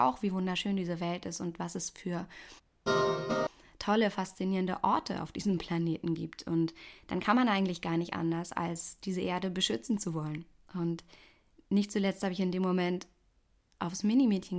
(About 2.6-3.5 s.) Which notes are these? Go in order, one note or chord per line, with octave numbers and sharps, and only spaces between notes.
C3 D#3 A#3 D#4 F4 A#4
C3 D#3 A#3 D#4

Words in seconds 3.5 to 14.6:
tolle, faszinierende Orte auf diesem Planeten gibt. Und dann kann man eigentlich gar nicht anders, als diese Erde beschützen zu wollen. Und nicht zuletzt habe ich in dem Moment aufs Minimädchen